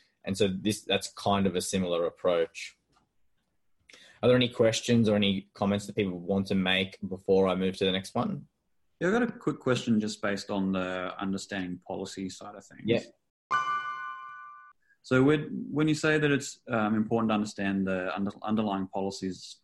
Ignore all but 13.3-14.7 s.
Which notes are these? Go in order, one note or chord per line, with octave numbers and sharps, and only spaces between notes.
C6 D6 F#6